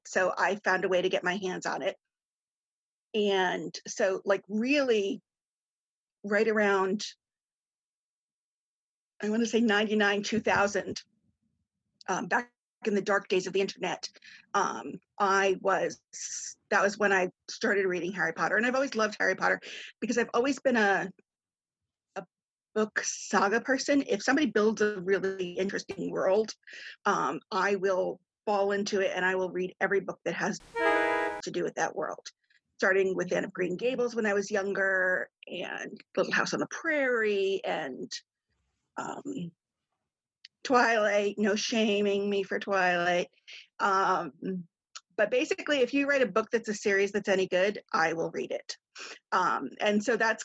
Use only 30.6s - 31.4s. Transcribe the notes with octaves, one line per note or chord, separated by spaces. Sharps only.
D#4 E4 G#4 A#4 B4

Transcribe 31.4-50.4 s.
to do with that world starting with Anne of Green Gables when I was younger, and Little House on the Prairie, and um, Twilight. No shaming me for Twilight. Um, but basically, if you write a book that's a series that's any good, I will read it. Um, and so that's